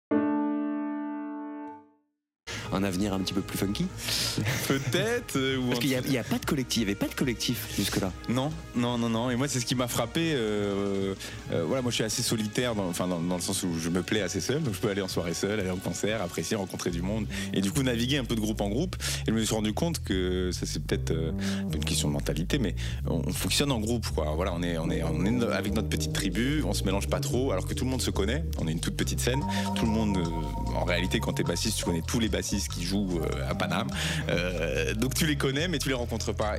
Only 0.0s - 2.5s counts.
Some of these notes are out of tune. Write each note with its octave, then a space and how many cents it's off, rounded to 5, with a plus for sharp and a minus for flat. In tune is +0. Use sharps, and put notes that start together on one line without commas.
A3 +0 D4 +5